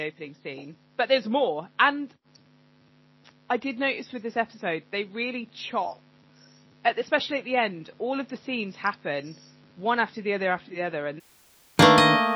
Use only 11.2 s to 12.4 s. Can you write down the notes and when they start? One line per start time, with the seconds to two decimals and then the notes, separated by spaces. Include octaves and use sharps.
11.79 D#3 A3 A#3 D4 B4
11.98 D#5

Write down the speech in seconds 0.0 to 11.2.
opening scene, but there's more. And I did notice with this episode, they really chop, at, especially at the end. All of the scenes happen one after the other after the other, and